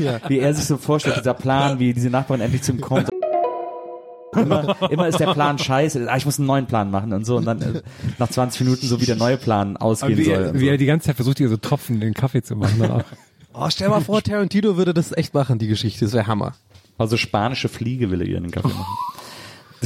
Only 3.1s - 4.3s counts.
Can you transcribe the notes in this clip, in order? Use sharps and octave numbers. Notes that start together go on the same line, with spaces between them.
F#4
D#5
F4
B4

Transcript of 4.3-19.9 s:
Und immer, immer ist der Plan scheiße, ah, ich muss einen neuen Plan machen und so. Und dann äh, nach 20 Minuten so wie der neue Plan ausgehen Wie, soll. er, wie so. er die ganze Zeit versucht, ihr so Tropfen in den Kaffee zu machen. Oh, stell mal vor, Tarantino würde das echt machen, die Geschichte. Das wäre Hammer. Also spanische Fliege will er ihren Kaffee machen.